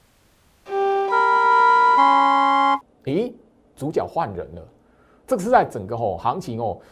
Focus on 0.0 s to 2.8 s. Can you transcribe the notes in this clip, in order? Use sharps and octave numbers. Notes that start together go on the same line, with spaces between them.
G4
A#4 B5
C#4 C6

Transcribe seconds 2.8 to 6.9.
诶，主角换人了。这个是在整个吼行情哦